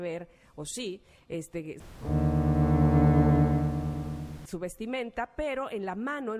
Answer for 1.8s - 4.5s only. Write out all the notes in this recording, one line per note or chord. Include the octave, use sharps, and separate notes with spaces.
D#2 D3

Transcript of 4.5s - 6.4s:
su vestimenta, pero en la mano, en